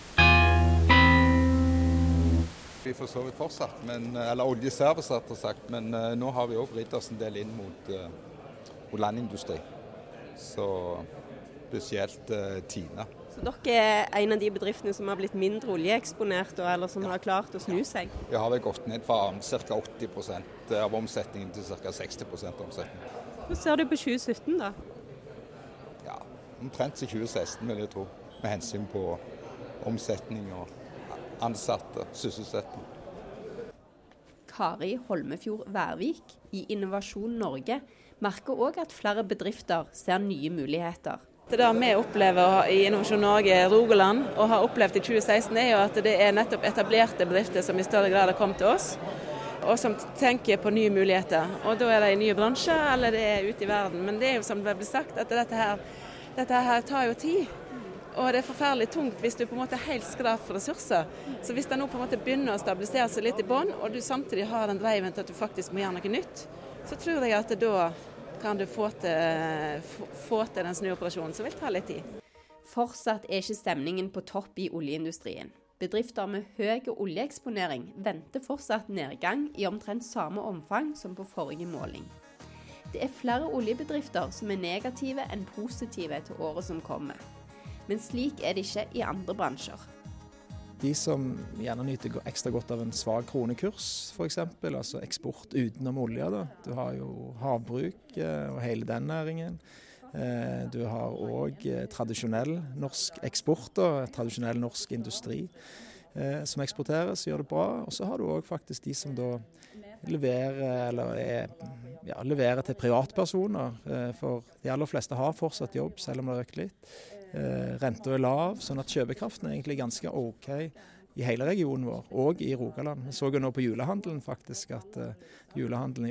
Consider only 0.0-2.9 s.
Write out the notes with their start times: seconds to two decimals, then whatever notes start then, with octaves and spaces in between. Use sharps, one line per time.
0.18 E2 F4 G#5
0.89 C4 B5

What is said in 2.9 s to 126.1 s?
vi for så vidt fortsatt. Men, eller oljeservice, rett og sagt. Men uh, nå har vi òg vridd oss en del inn mot, uh, mot landindustri. Så spesielt uh, Tina. Så dere er en av de bedriftene som har blitt mindre oljeeksponert, eller som ja. har klart å snu seg? Vi har vel gått ned fra ca. 80% av omsetningen til ca. 60% omsetning. Hvordan ser du på 2017 da? Ja, Omtrent til 2016 vil jeg tro med hensyn på omsetning og ansatte, sysselsetting. Kari Holmefjord Værvik i Innovasjon Norge merker òg at flere bedrifter ser nye muligheter. Det vi opplever i Innovasjon Norge Rogaland og har opplevd i 2016, er jo at det er nettopp etablerte bedrifter som i større grad har kommet til oss, og som tenker på nye muligheter. Og Da er det i nye bransjer eller det er ute i verden. Men det er jo som det ble sagt, at dette her, dette her tar jo tid. Og det er forferdelig tungt hvis du på en måte er helt skrap for ressurser. Så hvis det nå på en måte begynner å stabilisere seg litt i bånn, og du samtidig har den driven til at du faktisk må gjøre noe nytt, så tror jeg at da kan du få til, få til den snuoperasjonen, som vil ta litt tid. Fortsatt er ikke stemningen på topp i oljeindustrien. Bedrifter med høy oljeeksponering venter fortsatt nedgang i omtrent samme omfang som på forrige måling. Det er flere oljebedrifter som er negative enn positive til året som kommer. Men slik er det ikke i andre bransjer. De som gjerne nyter ekstra godt av en svak kronekurs, f.eks., altså eksport utenom olje. Da. Du har jo havbruk eh, og hele den næringen. Eh, du har òg eh, tradisjonell norsk eksport og tradisjonell norsk industri som eksporteres, gjør det bra. Og så har du òg faktisk de som da leverer er ja, leverer til privatpersoner. For de aller fleste har fortsatt jobb, selv om det har økt litt. Renta er lav, sånn at kjøpekraften er egentlig ganske OK i hele regionen vår, og i Rogaland. Vi så jo nå på julehandelen faktisk at julehandelen